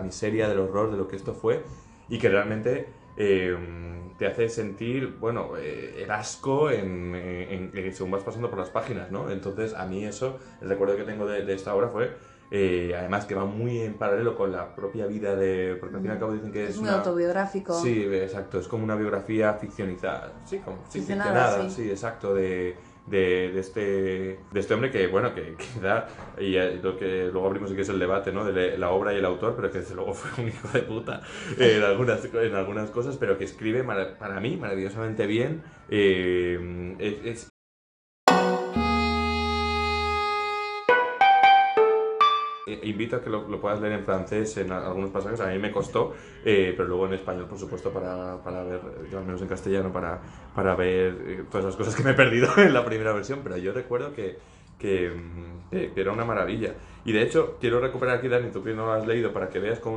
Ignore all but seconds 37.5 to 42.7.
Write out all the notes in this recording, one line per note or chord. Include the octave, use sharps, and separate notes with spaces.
F#3 F#4 B4
D#2 A#3 G#4
B4
G5
G5
A4
D6